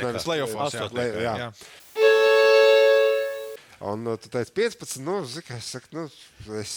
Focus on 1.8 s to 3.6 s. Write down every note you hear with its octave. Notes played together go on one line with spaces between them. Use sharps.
A4 C#5